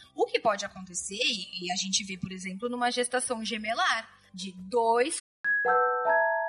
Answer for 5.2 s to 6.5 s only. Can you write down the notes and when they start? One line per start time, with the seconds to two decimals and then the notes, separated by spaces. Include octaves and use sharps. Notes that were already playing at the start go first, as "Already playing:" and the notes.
5.44 G#6
5.65 B4 F#5 A5 E6 G6
6.05 E5 A5 A#5 G#6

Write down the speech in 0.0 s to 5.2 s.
O que pode acontecer, e a gente vê, por exemplo, numa gestação gemelar, de dois